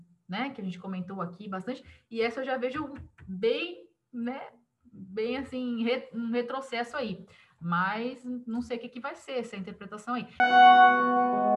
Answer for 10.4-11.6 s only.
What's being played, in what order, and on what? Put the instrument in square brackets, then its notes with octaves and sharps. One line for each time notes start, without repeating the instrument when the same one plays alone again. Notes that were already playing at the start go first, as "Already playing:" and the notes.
Already playing: [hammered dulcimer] B3 [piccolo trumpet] F#5
[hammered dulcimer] F#4
F#4
B3
B3
B3
G#3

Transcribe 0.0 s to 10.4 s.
né, que a gente comentou aqui bastante, e essa eu já vejo bem, né, bem assim, um retrocesso aí. Mas não sei o que, que vai ser essa interpretação aí.